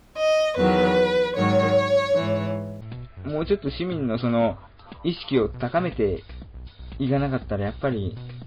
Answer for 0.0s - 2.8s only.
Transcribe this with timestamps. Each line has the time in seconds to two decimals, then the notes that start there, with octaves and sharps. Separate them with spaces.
0.17 D#5
0.57 E2 D#3 F#3 B4
1.36 G#2 D#3 F#3 C#5
2.15 G#2 E3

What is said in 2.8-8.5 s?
もうちょっと市民のその、意識を高めていかなかったらやっぱり